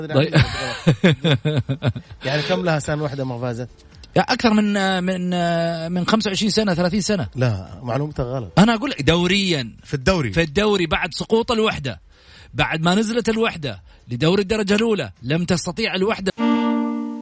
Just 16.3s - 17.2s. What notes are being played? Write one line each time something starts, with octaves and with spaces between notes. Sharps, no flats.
A#3 D4